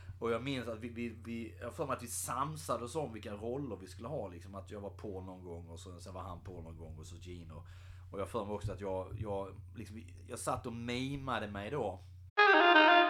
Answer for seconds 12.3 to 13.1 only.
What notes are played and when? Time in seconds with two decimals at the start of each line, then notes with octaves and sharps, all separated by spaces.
12.38 G#4
12.47 G4
12.54 D#4
12.61 F4
12.75 D#4
12.89 F4